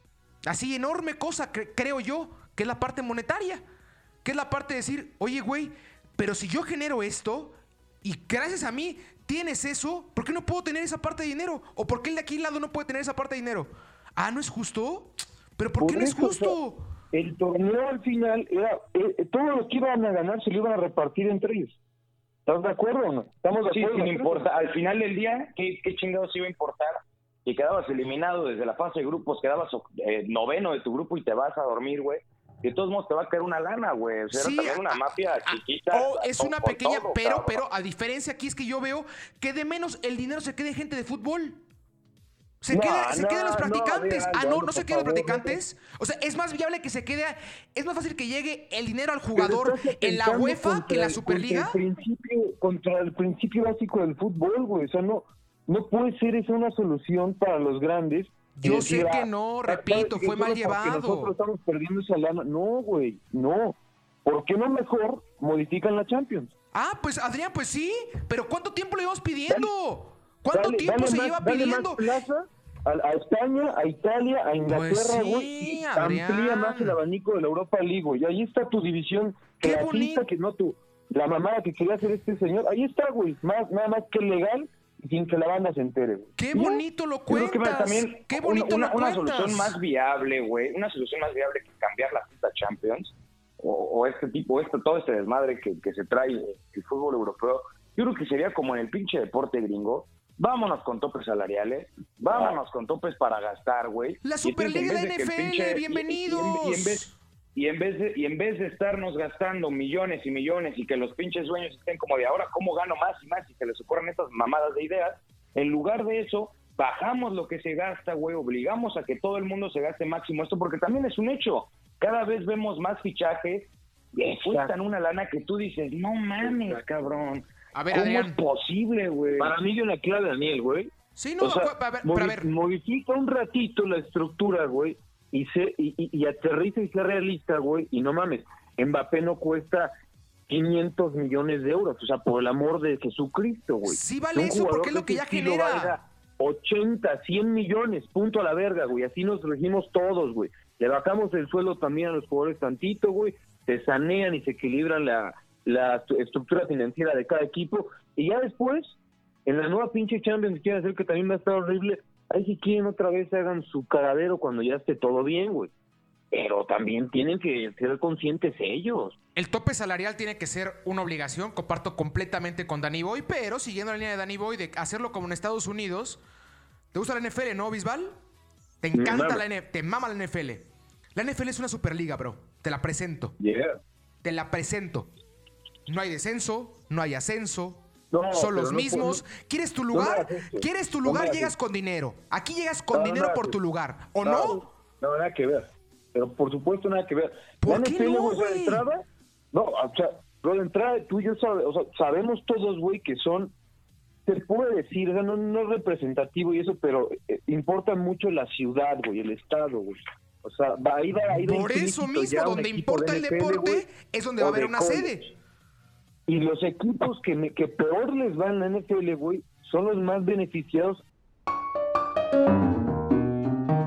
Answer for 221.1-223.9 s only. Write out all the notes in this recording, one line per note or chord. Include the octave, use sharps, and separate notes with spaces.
C#6
D5
D6
D#5
C#4
G2
F2
A#2
D#2
B2
C3
D#3